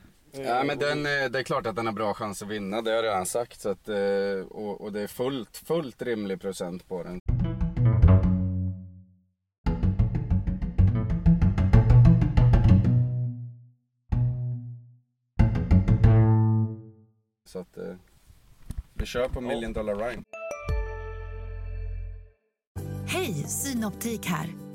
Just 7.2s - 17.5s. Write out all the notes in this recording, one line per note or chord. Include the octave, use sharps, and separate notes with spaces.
B2
F#3
E3
E3
B2
A2
F#2
E2
F#2
F#2
E2
F#2
A2
D3
F#2
F#2
E2
F#2
B2
A2
E3
E3
F#2
F#2
A2
B2
E3
D3
B2
A2
A2
F#2
B2
B2
A2
E2
F#2
A2
A2